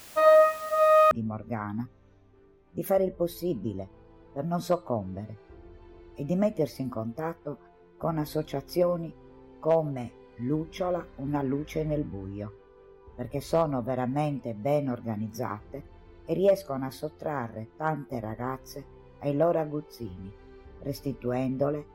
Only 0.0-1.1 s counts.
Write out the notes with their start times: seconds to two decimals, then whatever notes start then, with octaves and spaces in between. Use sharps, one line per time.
0.17 D#5
0.71 D#5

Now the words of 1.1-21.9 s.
di Morgana di fare il possibile per non soccombere e di mettersi in contatto con associazioni come Lucciola una luce nel buio, perché sono veramente ben organizzate e riescono a sottrarre tante ragazze ai loro aguzzini, restituendole